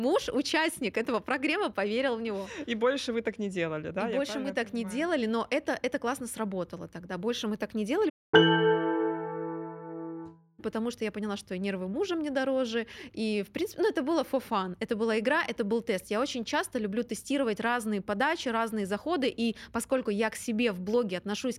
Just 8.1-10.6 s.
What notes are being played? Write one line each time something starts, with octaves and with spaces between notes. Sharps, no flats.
E3 A4 G6 F#7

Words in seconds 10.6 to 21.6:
потому что я поняла, что нервы мужа мне дороже, и, в принципе, ну, это было for fun, это была игра, это был тест. Я очень часто люблю тестировать разные подачи, разные заходы, и поскольку я к себе в блоге отношусь